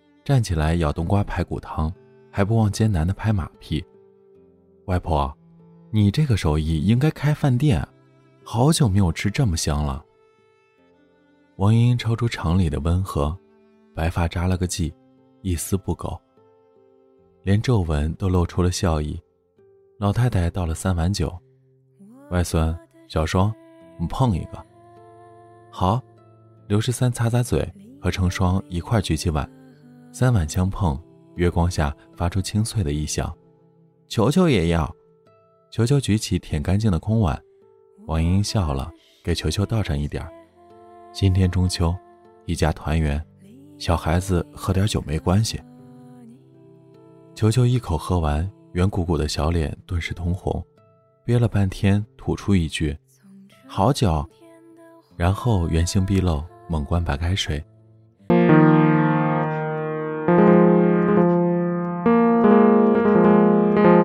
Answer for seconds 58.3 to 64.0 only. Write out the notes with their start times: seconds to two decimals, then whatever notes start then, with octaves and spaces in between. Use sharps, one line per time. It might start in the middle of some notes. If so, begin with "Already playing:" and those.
Already playing: F3 A#3
58.49 D#3
60.28 F3
60.38 G#3
60.48 F3
61.08 G#3
61.17 F3
62.06 A#3
62.44 G#3
62.51 A#3
62.95 A#3
63.05 G#3
63.15 F3
63.24 G#3
63.77 G#3
63.84 F3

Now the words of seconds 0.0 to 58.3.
站起来咬冬瓜排骨汤，还不忘艰难的拍马屁。外婆，你这个手艺应该开饭店，好久没有吃这么香了。王莹莹超出常理的温和，白发扎了个髻，一丝不苟，连皱纹都露出了笑意。老太太倒了三碗酒，外孙小双，我们碰一个。好，刘十三擦擦嘴，和成双一块举起碗，三碗相碰，月光下发出清脆的异响。球球也要，球球举起舔干净的空碗，王莹莹笑了，给球球倒上一点。今天中秋，一家团圆，小孩子喝点酒没关系。球球一口喝完。圆鼓鼓的小脸顿时通红，憋了半天吐出一句：“好酒。”然后原形毕露，猛灌白开水。